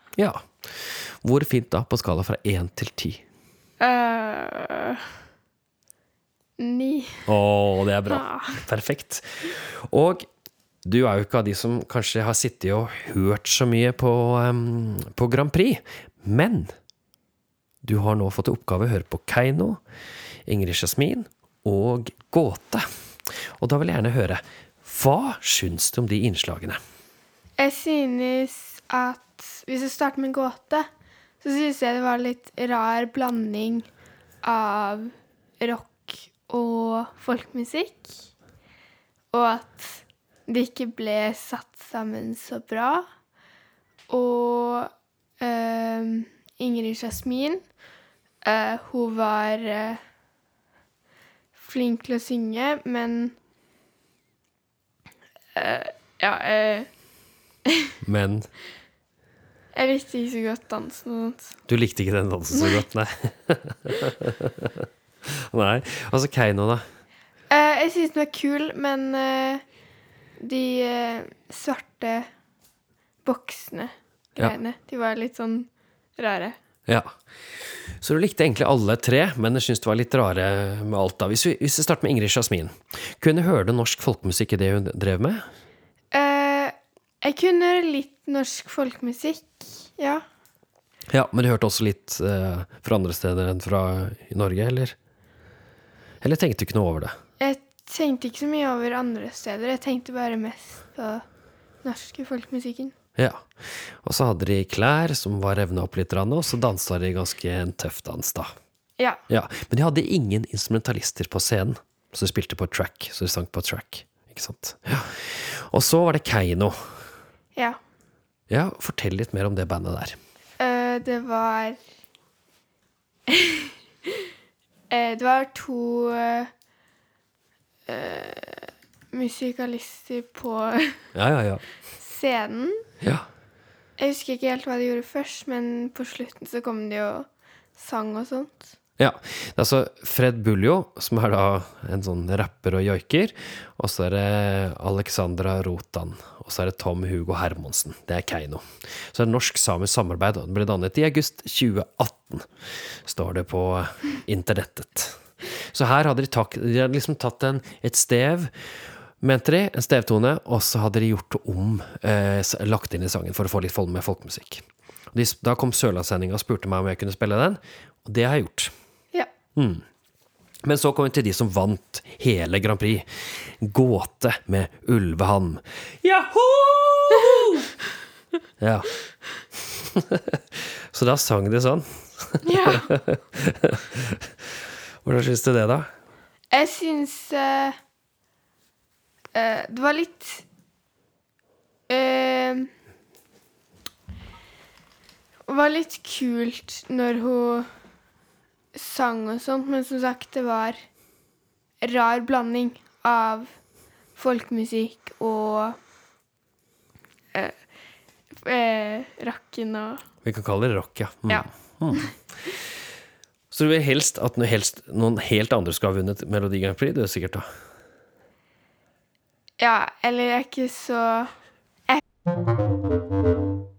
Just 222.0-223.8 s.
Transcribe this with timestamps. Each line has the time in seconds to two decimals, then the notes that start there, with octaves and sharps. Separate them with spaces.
222.26 F3
222.36 A#2
222.46 A#2
222.58 G#2
222.67 G2
222.83 G2
222.89 F2
223.09 G2
223.22 F2
223.35 G2